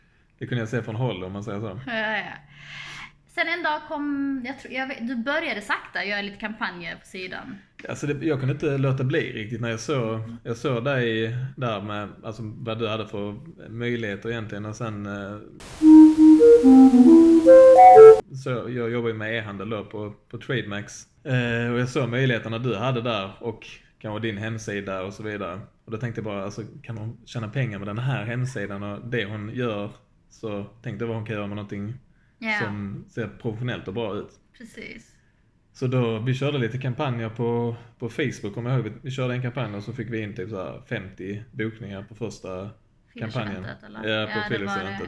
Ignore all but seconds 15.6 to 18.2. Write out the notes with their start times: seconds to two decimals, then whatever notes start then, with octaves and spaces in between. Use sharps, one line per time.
15.82 D#4
16.17 D#4
16.39 A#4
16.63 C4
16.91 B3
17.05 E4
17.46 C5
17.77 F#5
17.95 A4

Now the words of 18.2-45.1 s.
så, jag jobbar ju med e-handel då på, på Trademax. Eh, och jag såg möjligheterna du hade där och kanske din hemsida och så vidare. Och då tänkte jag bara, alltså, kan hon tjäna pengar med den här hemsidan och det hon gör så tänkte jag vad hon kan göra med någonting yeah. som ser professionellt och bra ut. Precis. Så då, vi körde lite kampanjer på, på Facebook, kommer jag ihåg. Vi körde en kampanj och så fick vi in typ så 50 bokningar på första kampanjen. Eller? Ja, på ja, Friluftsstudentet.